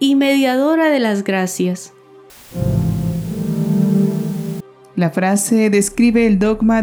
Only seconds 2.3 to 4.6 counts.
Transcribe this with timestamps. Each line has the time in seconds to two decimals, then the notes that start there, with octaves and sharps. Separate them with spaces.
2.53 G#1 D2 A2 C3 E3 F3
3.23 D#3 E3 G3 A3